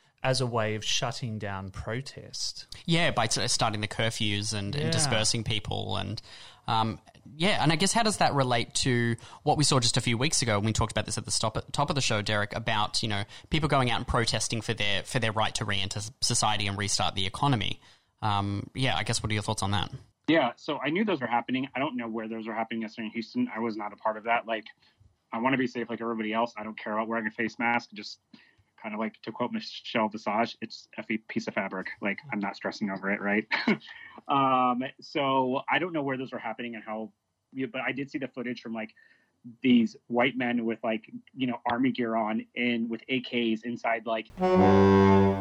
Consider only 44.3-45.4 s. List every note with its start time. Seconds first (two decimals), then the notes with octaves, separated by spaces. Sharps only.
44.40 F#3
44.57 G2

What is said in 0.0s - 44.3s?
as a way of shutting down protest. Yeah, by sort starting the curfews and, Yeah. and dispersing people, and um, yeah, and I guess how does that relate to what we saw just a few weeks ago? when we talked about this at the stop, top of the show, Derek, about you know people going out and protesting for their for their right to re-enter society and restart the economy. Um, yeah, I guess what are your thoughts on that? Yeah, so I knew those were happening. I don't know where those were happening yesterday in Houston. I was not a part of that. Like, I want to be safe like everybody else. I don't care about wearing a face mask. Just kind of like to quote Michelle Visage, it's a piece of fabric. Like, I'm not stressing over it, right? um, so I don't know where those were happening and how, but I did see the footage from like these white men with like you know army gear on and with AKs inside like